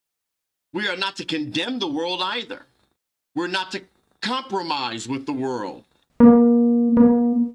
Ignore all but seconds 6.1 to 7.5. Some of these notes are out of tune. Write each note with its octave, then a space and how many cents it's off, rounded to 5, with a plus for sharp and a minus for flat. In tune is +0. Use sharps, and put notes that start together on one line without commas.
A#3 +30
A#3 +40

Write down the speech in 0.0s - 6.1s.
We are not to condemn the world either. We're not to compromise with the world.